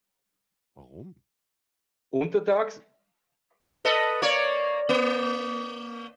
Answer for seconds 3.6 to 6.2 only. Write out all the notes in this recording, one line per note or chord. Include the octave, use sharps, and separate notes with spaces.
A4 B4 D#5
A#3 C#5 D5
A#3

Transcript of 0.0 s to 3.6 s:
warum? Untertags